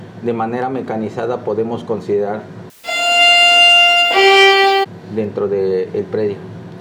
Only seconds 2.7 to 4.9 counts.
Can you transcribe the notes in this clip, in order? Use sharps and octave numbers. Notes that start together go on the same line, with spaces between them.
F5
G4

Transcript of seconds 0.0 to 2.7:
de manera mecanizada podemos considerar